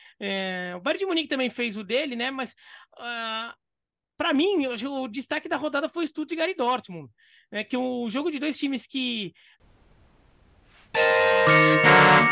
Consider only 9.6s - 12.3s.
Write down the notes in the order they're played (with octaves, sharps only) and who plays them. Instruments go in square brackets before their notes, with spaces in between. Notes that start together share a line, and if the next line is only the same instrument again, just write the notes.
[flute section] A#4 C5 D#5 [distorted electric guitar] G5 A5 [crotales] A6 E7
[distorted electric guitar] D#3 D#4 [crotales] D6 F6 C#7
[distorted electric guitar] D#2 [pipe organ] D3 F#3 A#3 [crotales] A#6 C#7